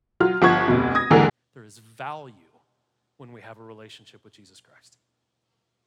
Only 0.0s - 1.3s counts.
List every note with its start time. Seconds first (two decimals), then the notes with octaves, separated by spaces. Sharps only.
0.20 F#3 F4 F6
0.42 G1 F3 F#5 C#6 G#6
0.68 F1 D2 B2
0.95 D#6 G#6 A#6
1.10 D#2 G#2 D3 E3 G#3 A#4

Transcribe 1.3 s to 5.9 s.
there is value when we have a relationship with Jesus Christ.